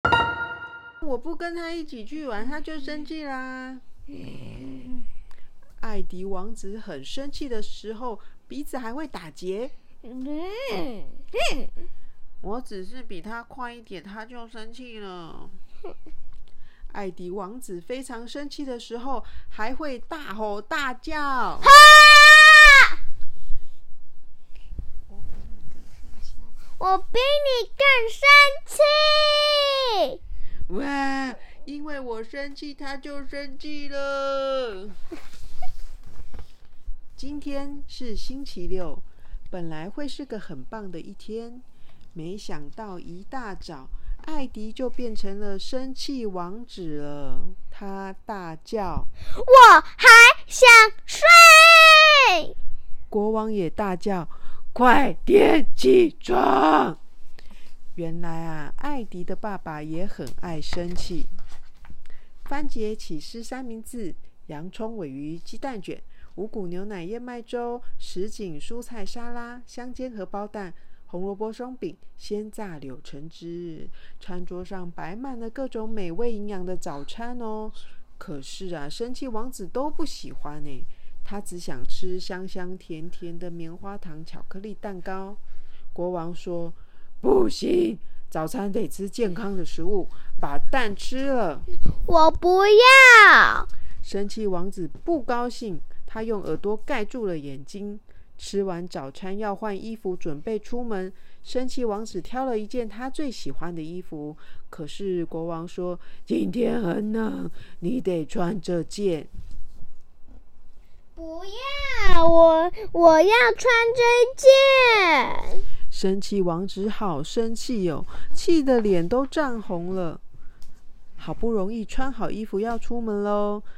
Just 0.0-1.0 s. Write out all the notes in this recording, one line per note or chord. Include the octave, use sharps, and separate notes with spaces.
F6
A#5
F6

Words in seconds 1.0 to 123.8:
我不跟他一起去玩，他就生气啦。艾迪王子很生气的时候，鼻子还会打结。嗯，我只是比他快一点，他就生气了。艾迪王子非常生气的时候，还会大吼大叫。我比你更生气。哇！因为我生气，他就生气了。今天是星期六，本来会是个很棒的一天，没想到一大早，艾迪就变成了生气王子了。他大叫，我还想睡。国王也大叫：“快点起床！”原来啊，艾迪的爸爸也很爱生气。番茄起司三明治、洋葱尾鱼鸡蛋卷、五谷牛奶燕麦粥、什锦蔬菜沙拉、香煎荷包蛋、红萝卜松饼、鲜榨柳橙汁，餐桌上摆满了各种美味营养的早餐哦。可是啊，生气王子都不喜欢呢。他只想吃香香甜甜的棉花糖巧克力蛋糕。国王说：“不行，早餐得吃健康的食物，把蛋吃了。我不要。”生气王子不高兴，他用耳朵盖住了眼睛。吃完早餐要换衣服，准备出门。生气王子挑了一件他最喜欢的衣服，可是国王说：“今天很冷，你得穿这件。”不要，我我要穿这件。生气王子好生气哦，气得脸都涨红了。好不容易穿好衣服要出门喽，